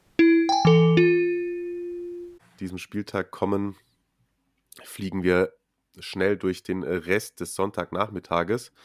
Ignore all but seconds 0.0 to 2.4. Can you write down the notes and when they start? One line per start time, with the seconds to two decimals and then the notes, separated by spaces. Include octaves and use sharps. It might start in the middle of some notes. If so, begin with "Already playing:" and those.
0.19 E4
0.49 G5 G#5
0.65 E3 A4
0.97 F4